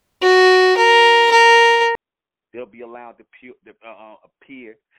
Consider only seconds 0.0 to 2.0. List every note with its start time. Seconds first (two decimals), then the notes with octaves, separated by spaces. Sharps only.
0.22 F#4
0.77 A#4
1.31 A#4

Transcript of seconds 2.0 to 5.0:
they'll be allowed to, pu- uh, appear,